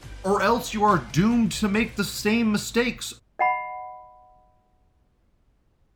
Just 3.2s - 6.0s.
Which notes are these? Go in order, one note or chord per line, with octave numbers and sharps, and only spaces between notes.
D#5 F#5 B5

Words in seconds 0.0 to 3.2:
or else you are doomed to make the same mistakes